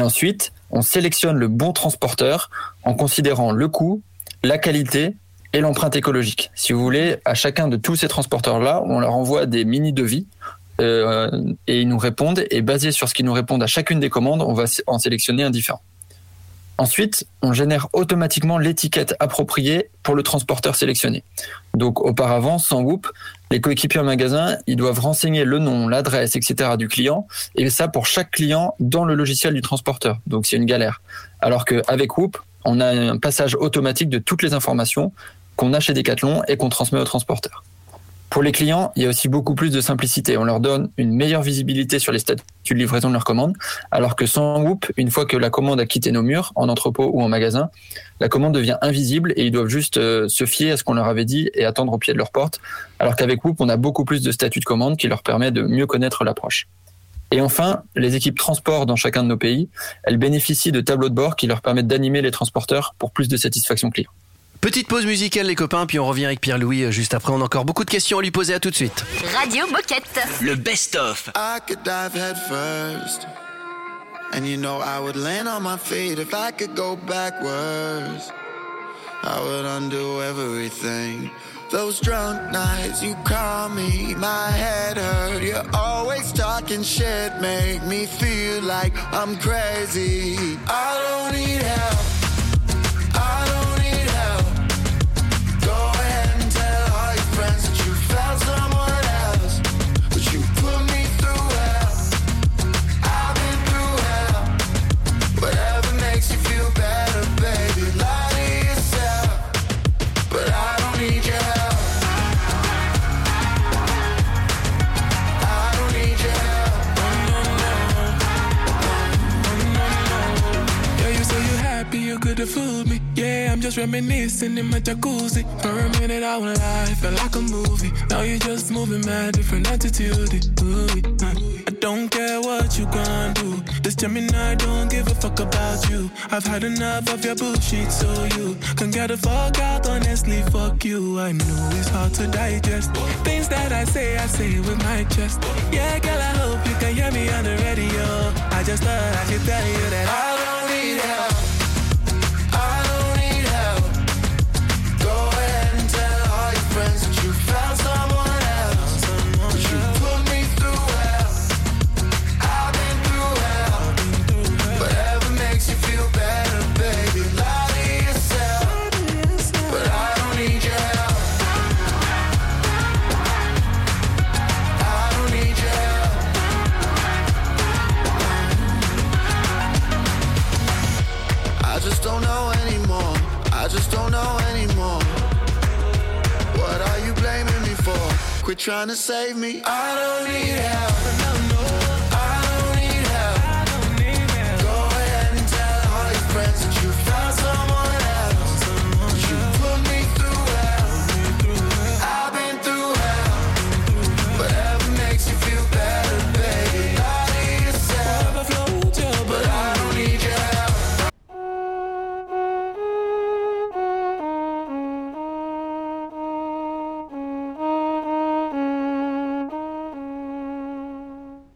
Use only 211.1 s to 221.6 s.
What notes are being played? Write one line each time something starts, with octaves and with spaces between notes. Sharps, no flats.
F#4
F#4
G#4
F#4
D#4
C#4
D#4
D#4
C#4
D#4
D#4
C#4
D#4
C#4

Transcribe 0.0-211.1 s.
ensuite, on sélectionne le bon transporteur en considérant le coût, la qualité et l'empreinte écologique. Si vous voulez, à chacun de tous ces transporteurs-là, on leur envoie des mini-devis euh, et ils nous répondent. Et basé sur ce qu'ils nous répondent à chacune des commandes, on va en sélectionner un différent. Ensuite, on génère automatiquement l'étiquette appropriée pour le transporteur sélectionné. Donc auparavant, sans Whoop, les coéquipiers en magasin, ils doivent renseigner le nom, l'adresse, etc. du client, et ça pour chaque client dans le logiciel du transporteur. Donc c'est une galère. Alors qu'avec Whoop, on a un passage automatique de toutes les informations qu'on a chez Decathlon et qu'on transmet au transporteur. Pour les clients, il y a aussi beaucoup plus de simplicité. On leur donne une meilleure visibilité sur les statuts de livraison de leur commande, alors que sans Whoop, une fois que la commande a quitté nos murs, en entrepôt ou en magasin, la commande devient invisible et ils doivent juste euh, se fier à ce qu'on leur avait dit et attendre au pied de leur porte, alors qu'avec Whoop, on a beaucoup plus de statuts de commande qui leur permet de mieux connaître l'approche. Et enfin, les équipes transport dans chacun de nos pays, elles bénéficient de tableaux de bord qui leur permettent d'animer les transporteurs pour plus de satisfaction client. Petite pause musicale les copains, puis on revient avec Pierre-Louis euh, juste après. On a encore beaucoup de questions à lui poser. À tout de suite. Radio Moquette. Le best-of. I could dive head first. And you know I would land on my feet if I could go backwards. I would undo everything. Those drunk nights you call me, my head hurt. You're always talking shit, make me feel like I'm crazy. I don't need help. I don't you could have fooled me. Yeah, I'm just reminiscing in my jacuzzi. For a minute, I won't lie, felt like a movie. Now you're just moving mad, different attitude. Ooh, I don't care what you gon' do. This Gemini don't give a fuck about you. I've had enough of your bullshit, so you can get the fuck out. Honestly, fuck you. I know it's hard to digest. Things that I say, I say with my chest. Yeah, girl, I hope you can hear me on the radio. I just thought I should tell you that I don't need help. Trying to save me. I don't need help.